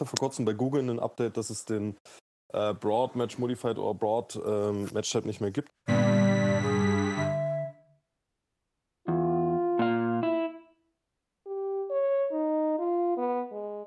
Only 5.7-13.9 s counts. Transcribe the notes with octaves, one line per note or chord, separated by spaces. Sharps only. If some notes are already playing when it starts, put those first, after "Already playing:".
G2 A#2 D3 B3 D5 B6
G#4
D3 E5
E2 F4
A#2 F5
E4
G4
C#5
D#4
F4
B3
G#3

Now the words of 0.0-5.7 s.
vor kurzem bei Google ein Update, dass es den äh, Broad Match Modified oder Broad ähm, Match Type nicht mehr gibt